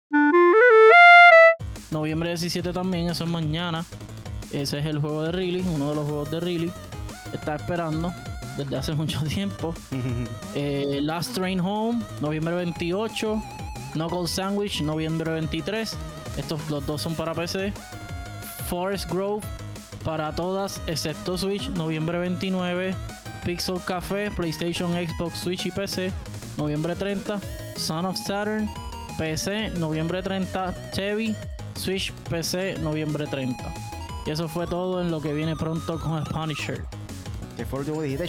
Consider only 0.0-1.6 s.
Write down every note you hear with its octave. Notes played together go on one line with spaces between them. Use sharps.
D4
F4
A4
B4
A4
F5
E5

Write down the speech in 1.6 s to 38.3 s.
Noviembre 17 también, eso es mañana. Ese es el juego de Riley, uno de los juegos de Riley. Está esperando desde hace mucho tiempo. eh, Last Train Home, noviembre 28. Knuckle Sandwich, noviembre 23. Estos los dos son para PC. Forest Grove, para todas, excepto Switch, noviembre 29. Pixel Café, PlayStation, Xbox, Switch y PC, noviembre 30. Son of Saturn, PC, noviembre 30. Chevy, Switch, PC, noviembre 30. Y eso fue todo en lo que viene pronto con el Punisher. ¿Qué fue lo que dijiste?